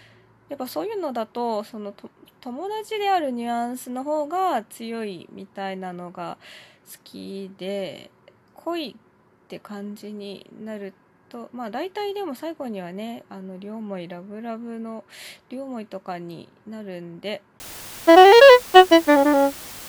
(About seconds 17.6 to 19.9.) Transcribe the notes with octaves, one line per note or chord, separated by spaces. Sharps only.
E4
F#4
G4
A#4
C#5
B4
F#4
E4
D4
C#4
D4
C#4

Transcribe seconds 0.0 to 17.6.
やっぱそういうのだとその友達であるニュアンスの方が強いみたいなのが好きで恋って感じになるとまあ大体でも最後にはねあの両思いラブラブの両思いとかになるんで